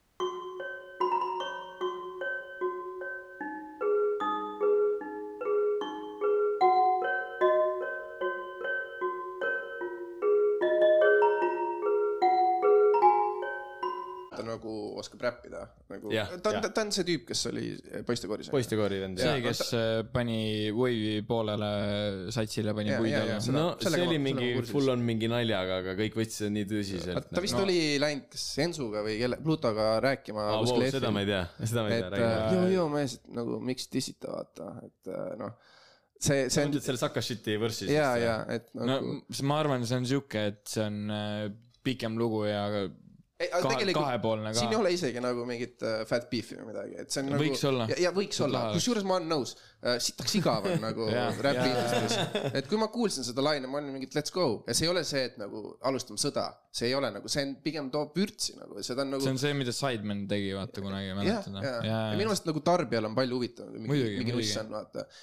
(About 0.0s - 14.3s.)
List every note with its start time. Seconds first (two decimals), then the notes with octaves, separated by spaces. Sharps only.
0.20 F#4 C#6
0.60 C#5
1.00 F#4 B5
1.12 A#5
1.21 B5
1.40 C#5 C#6
1.81 F#4 C#6
2.21 C#5
2.61 F#4
3.01 C#5
3.41 D#4
3.81 G#4 B4
4.20 D#4 D#6
4.61 G#4 B4
5.01 D#4
5.41 G#4 B4
5.81 D#4 C#6
6.21 G#4 B4
6.61 F#4 F#5
7.02 A#4 C#5
7.41 F#4 D#5
7.81 A#4 C#5
8.21 F#4 C#5
8.61 A#4 C#5
9.01 F#4
9.41 A#4 C#5
9.81 F4
10.22 G#4 B4
10.61 F4 D#5
10.82 D#5
11.01 G#4 B4 C#5
11.22 A#5
11.42 F4 A#5
11.82 G#4 B4
12.22 F4 F#5
12.63 G#4 B4
12.94 A#5
13.02 F#4 G#5
13.42 C#5
13.83 F#4 B5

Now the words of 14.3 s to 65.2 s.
ta nagu oskab räppida. nagu, Jah, ta on ta on see tüüp, kes oli poistekoris. poistekoori vend. see, kes äh, pani Wave'i poolele satsile, pani puid alla no sellega see oli mingi full on mingi naljaga, aga kõik võtsid seda nii tõsiselt. ta vist no. oli läinud kas Ensuga või kelle, Plutoga rääkima Ah, wow, seda ma ei tea, seda ma ei tea, et äh,. joo, joo mees, et nagu miks dissita, vaata, et äh, noh, see, see on selle Saka shit'i võrssi ja, ja, et no nagu s- ma arvan, see on sihuke, et see on äh, pikem lugu ja kahe- tegelikult siin ei ole isegi nagu mingit äh, fat beef'i või midagi, et see on nagu. Võiks olla. ja, ja võiks olla, kusjuures ma olen nõus äh,, sitaks igav on nagu räpi industry's. et kui ma kuulsin seda laine, ma olin mingi, et let's go ja see ei ole see, et nagu alustame sõda, see ei ole nagu, see on pigem toob vürtsi nagu, seda on nagu see on see, mida Sidemen tegi, vaata kunagi, mäletad? ja, ja minu meelest nagu tarbijal on palju huvitavam kui mingi mingi nuss on, vaata.